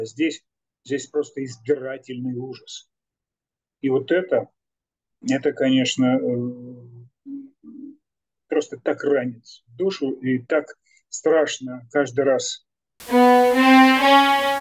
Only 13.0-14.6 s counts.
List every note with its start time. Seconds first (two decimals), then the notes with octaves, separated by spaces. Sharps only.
13.10 B3
13.57 C4
14.03 C#4